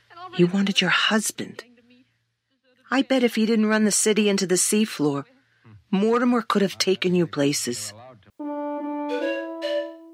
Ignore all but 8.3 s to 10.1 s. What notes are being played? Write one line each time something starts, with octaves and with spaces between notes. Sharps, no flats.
D4
D4
B4
E4 C#5
D5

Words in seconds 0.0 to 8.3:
He wanted your husband. I bet if he didn't run the city into the seafloor, Mortimer could have taken you places.